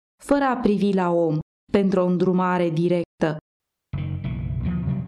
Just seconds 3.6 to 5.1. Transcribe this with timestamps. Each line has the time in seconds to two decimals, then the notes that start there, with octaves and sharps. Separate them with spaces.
3.93 F#1 D#3
4.24 F#1 B1 E3
4.63 D#2 D3 E3 F3
4.86 C3 F#3 G3 D4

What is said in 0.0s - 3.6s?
fără a privi la om, pentru o îndrumare directă,